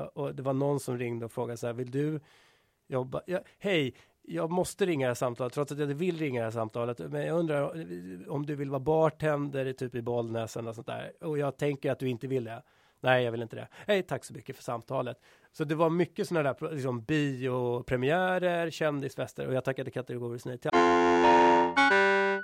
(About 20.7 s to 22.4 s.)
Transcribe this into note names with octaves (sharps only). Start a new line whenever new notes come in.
F2 F5 C6
D5 F5 A#5
C#4 F#6
G3